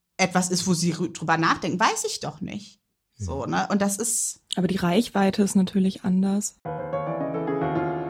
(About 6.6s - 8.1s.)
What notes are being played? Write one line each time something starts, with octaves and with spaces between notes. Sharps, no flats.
D#2 B4
D#2 C5
D#2 C#5
E3 D5
C#3 D#5
E3 A4
C#3 G#4
D#2 F#4
D#2 F4